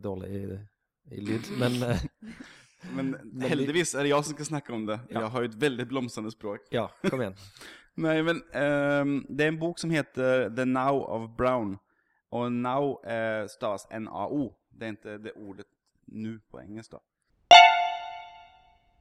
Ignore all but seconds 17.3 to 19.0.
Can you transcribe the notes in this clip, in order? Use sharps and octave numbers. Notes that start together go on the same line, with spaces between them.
F5 F#5 A5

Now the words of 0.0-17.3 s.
dårlig i, i lyd. Men Men heldigvis er det jeg som skal snakke om det. Ja. Jeg har jo et veldig blomstrende språk. ja, kom igjen. Nei, men um, det er en bok som heter The Now of Brown. Og now eh, stavas N-A-O. Det är inte det ordet nu på engelska.